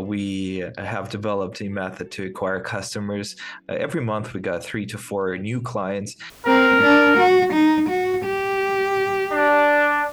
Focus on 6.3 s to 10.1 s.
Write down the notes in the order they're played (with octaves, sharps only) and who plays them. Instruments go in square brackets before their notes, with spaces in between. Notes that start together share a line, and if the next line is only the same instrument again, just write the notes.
[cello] C4 [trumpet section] A#4
[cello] D4
F#4
D#4
F#4
G4
[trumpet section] D4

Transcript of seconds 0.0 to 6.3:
we have developed a method to acquire customers. Uh, every month, we got three to four new clients,